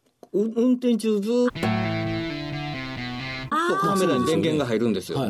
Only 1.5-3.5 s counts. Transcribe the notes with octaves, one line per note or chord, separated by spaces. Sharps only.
E3
A2 F#3
E3
E3
D3
D3
C3
B2
C3